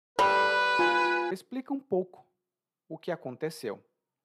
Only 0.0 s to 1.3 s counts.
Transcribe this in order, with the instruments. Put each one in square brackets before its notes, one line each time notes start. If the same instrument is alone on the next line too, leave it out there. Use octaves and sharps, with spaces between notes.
[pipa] G3 [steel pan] A4 [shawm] B4
[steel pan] F4 [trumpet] G#5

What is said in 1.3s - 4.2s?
explica um pouco o que aconteceu,